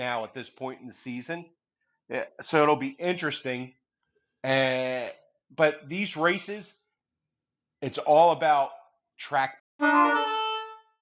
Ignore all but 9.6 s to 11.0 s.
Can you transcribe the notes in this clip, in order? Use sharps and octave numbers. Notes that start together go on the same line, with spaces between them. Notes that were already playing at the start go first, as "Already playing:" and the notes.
D4 D#4
F4
A#4
A4
A4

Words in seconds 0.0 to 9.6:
now at this point in the season. So it'll be interesting. Uh, but these races, it's all about track